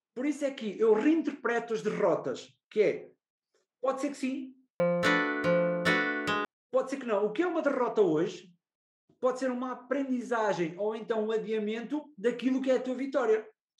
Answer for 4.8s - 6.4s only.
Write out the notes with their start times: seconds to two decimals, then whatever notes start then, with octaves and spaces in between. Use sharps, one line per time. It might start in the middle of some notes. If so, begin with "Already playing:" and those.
Already playing: F3
5.03 A3 D4 F#4 B4
5.44 F3
5.85 A3 D4 F#4 B4
6.27 G#3